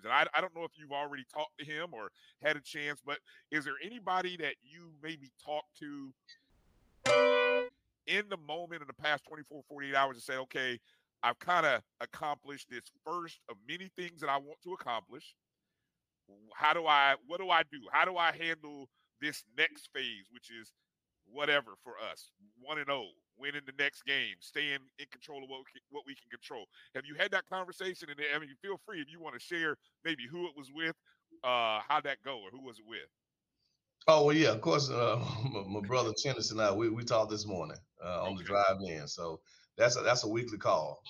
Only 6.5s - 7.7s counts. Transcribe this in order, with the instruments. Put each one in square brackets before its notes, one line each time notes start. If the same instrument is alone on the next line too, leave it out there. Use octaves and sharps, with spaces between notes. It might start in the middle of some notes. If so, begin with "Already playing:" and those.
[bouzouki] C4 D5 [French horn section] B4